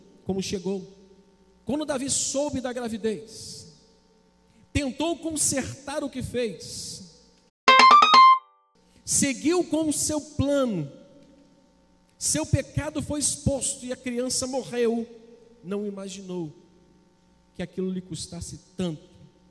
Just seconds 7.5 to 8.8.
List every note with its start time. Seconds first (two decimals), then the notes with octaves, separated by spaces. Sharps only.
7.68 C5
7.79 C6
7.91 D6
8.02 D#6
8.14 C6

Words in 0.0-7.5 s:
como chegou. Quando Davi soube da gravidez, tentou consertar o que fez,